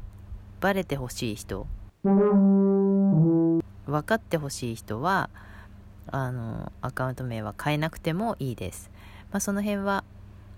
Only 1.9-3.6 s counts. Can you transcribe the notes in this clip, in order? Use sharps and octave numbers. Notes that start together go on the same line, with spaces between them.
G3
G#3
G3
D#3
E3